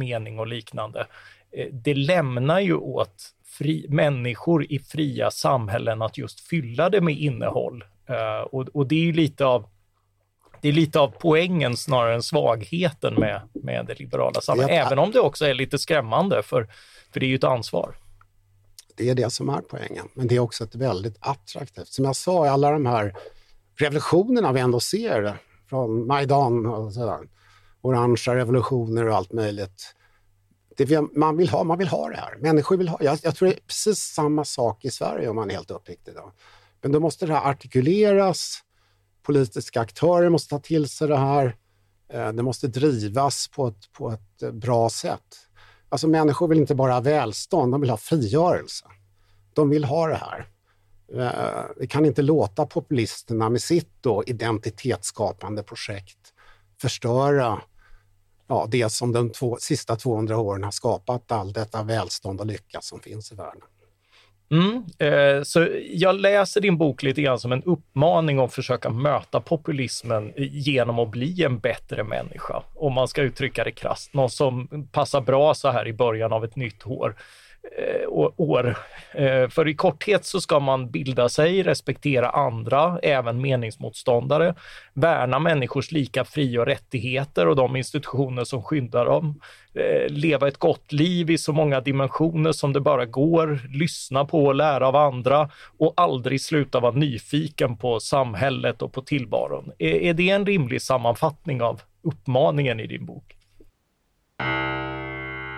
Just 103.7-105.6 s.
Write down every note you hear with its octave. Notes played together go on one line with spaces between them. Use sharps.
C2